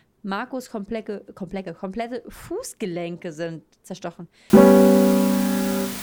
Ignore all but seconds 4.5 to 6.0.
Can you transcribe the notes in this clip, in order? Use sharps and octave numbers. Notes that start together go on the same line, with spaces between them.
G3 B3 C#4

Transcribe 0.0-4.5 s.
Marcos komplette, komplette, komplette Fußgelenke sind zerstochen.